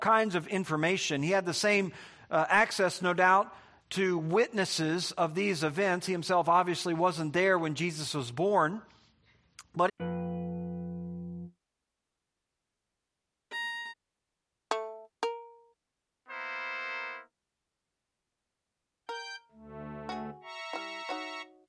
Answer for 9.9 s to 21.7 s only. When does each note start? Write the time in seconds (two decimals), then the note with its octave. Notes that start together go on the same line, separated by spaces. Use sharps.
10.00 F2 B4
13.51 A#5
14.71 A3
15.23 A#4
16.28 A#3 B3 E4 A#4 C5
19.09 A#4 G5 G6
19.51 D2 A3
20.09 F#4 G#4
20.43 E5 A#5 C#6
20.73 G3 E4
21.09 D#4 F#4 C#5